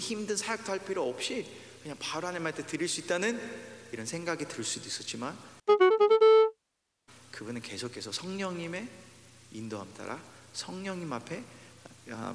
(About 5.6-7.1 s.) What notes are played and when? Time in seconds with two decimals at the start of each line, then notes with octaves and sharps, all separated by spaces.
5.69 G#4
5.80 F#4
5.90 A4
6.00 G#4
6.10 A4
6.21 A4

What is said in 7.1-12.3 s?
그분은 계속해서 성령님의 인도함 따라 성령님 앞에 아,